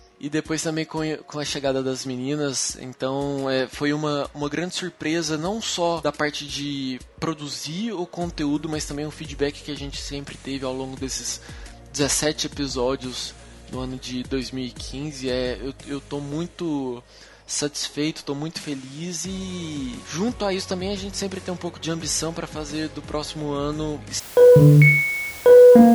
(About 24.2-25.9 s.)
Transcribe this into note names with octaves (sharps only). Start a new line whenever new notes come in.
B4
D3
C#7
B4
A#3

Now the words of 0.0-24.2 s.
E depois também com, com a chegada das meninas. Então é, foi uma, uma grande surpresa, não só da parte de produzir o conteúdo, mas também o feedback que a gente sempre teve ao longo desses 17 episódios no ano de 2015. É, eu, eu tô muito satisfeito, tô muito feliz e junto a isso também a gente sempre tem um pouco de ambição para fazer do próximo ano